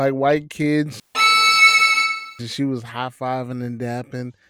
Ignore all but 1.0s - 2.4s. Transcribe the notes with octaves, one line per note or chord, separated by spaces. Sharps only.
E6 C#7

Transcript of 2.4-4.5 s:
and she was high fiving and dapping,